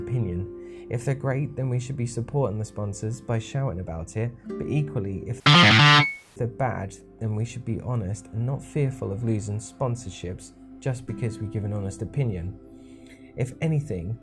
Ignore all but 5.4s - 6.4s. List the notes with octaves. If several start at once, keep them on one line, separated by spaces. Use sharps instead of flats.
D3
F3
G#2
A2
D3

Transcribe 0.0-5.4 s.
opinion. If they're great, then we should be supporting the sponsors by shouting about it, but equally, if